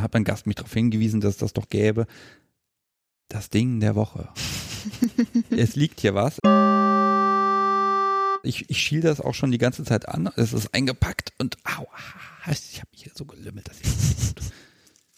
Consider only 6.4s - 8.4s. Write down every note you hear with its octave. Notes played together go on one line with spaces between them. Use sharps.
G#3 G4 C#5